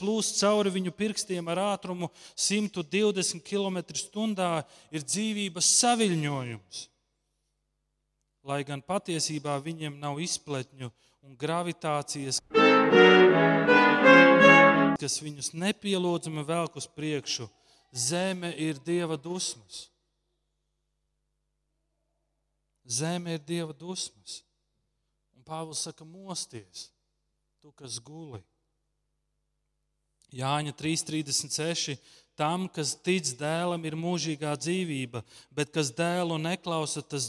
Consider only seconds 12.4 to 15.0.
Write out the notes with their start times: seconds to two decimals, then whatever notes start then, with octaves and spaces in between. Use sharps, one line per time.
12.54 D#3 G#3 C4 A4
12.91 F#3 B3 D4 A#4
13.30 E3 G#3 C#4
13.66 D#3 G#3 B3 D4 B4
14.04 F3 G#3 C#4 C5
14.41 E3 G#3 C#4 C#5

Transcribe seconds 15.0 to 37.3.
kas viņus nepielūdzami velk uz priekšu, zeme ir dieva dusmas. Zeme ir dieva dusmas. Un Pāvils saka, mosties, tu, kas guli. Jāņa 3,36. Tam, kas tic dēlam, ir mūžīgā dzīvība, bet kas dēlu neklausa, tas